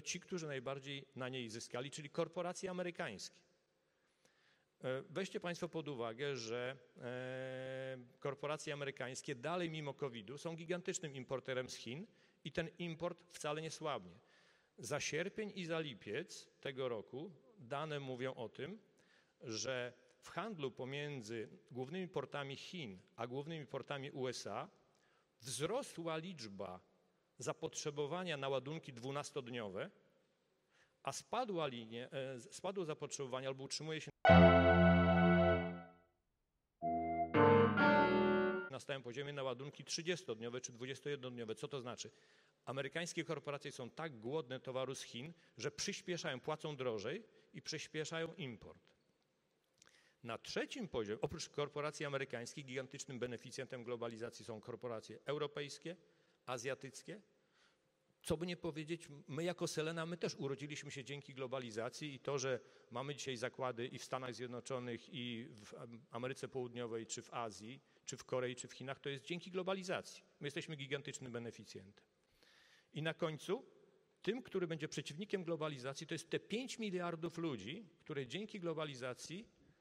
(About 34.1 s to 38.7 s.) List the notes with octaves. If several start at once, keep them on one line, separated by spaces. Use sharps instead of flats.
F2 E5 F#5
E2 F5
G#2 D3 G#3 A#3 D4
E1 F#3 D4 F6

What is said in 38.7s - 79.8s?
na stałym poziomie na ładunki 30-dniowe czy 21-dniowe. Co to znaczy? Amerykańskie korporacje są tak głodne towaru z Chin, że przyspieszają, płacą drożej i przyspieszają import. Na trzecim poziomie, oprócz korporacji amerykańskich, gigantycznym beneficjentem globalizacji są korporacje europejskie, azjatyckie. Co by nie powiedzieć, my jako Selena, my też urodziliśmy się dzięki globalizacji i to, że mamy dzisiaj zakłady i w Stanach Zjednoczonych, i w Ameryce Południowej, czy w Azji, czy w Korei, czy w Chinach, to jest dzięki globalizacji. My jesteśmy gigantycznym beneficjentem. I na końcu tym, który będzie przeciwnikiem globalizacji, to jest te 5 miliardów ludzi, które dzięki globalizacji